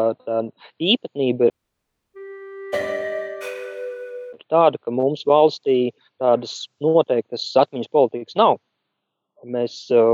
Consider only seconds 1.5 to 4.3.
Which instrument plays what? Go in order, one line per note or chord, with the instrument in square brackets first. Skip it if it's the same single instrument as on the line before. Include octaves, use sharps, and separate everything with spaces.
[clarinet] G4
[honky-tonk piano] D5 B6 [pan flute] D#5
[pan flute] B4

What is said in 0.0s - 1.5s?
tā īpatnība